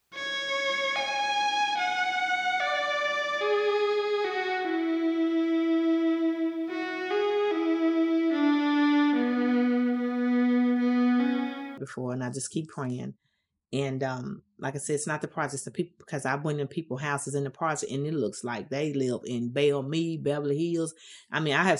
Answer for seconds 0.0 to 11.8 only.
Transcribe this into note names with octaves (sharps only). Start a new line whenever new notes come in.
C#5
G#5
F#5
D5
G#4
F#4
E4
F#4
G#4
E4
D4
B3
B3
B3
C#4